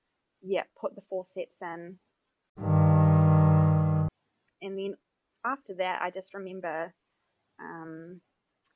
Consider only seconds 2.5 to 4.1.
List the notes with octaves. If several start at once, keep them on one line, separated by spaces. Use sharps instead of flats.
G2 D#3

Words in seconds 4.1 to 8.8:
and then after that, I just remember um,